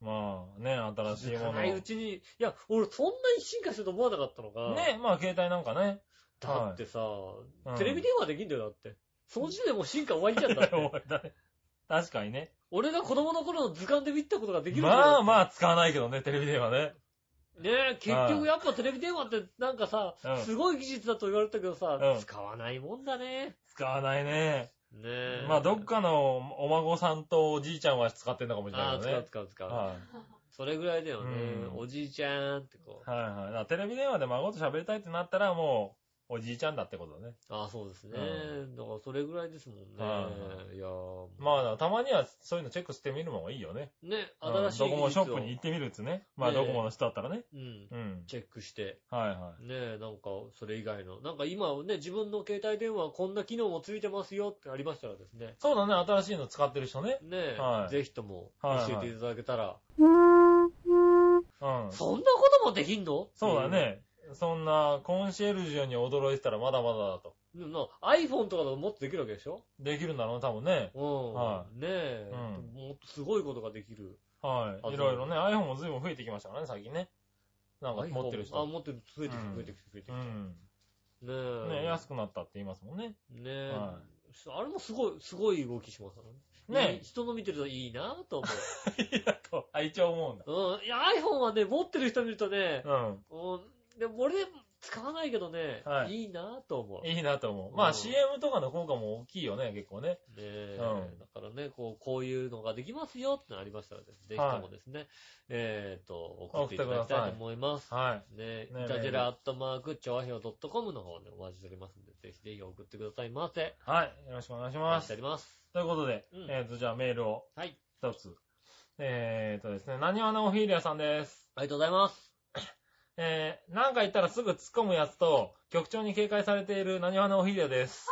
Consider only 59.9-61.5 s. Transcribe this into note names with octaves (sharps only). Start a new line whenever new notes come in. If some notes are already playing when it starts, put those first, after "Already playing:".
D#4
E4
F4
F4